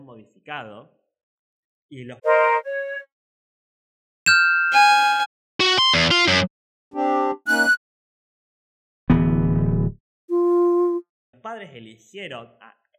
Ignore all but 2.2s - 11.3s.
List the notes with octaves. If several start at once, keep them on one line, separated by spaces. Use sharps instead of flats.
A#4 C5 D#5
C#5
F6 G6 E7
G#5
F#4
C6
E2
F4
F#2
C4 D4 G4
A#3 C#4 D#4 F#6
D1 E3 B3
F4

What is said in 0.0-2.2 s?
modificado. Y los